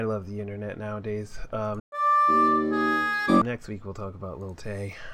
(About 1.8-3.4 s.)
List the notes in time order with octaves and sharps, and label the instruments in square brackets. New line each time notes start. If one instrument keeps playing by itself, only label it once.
[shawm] D5
[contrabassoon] D#2
[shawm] G#4
[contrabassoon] F#1 [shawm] D6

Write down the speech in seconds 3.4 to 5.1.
next week we'll talk about Lil Tay.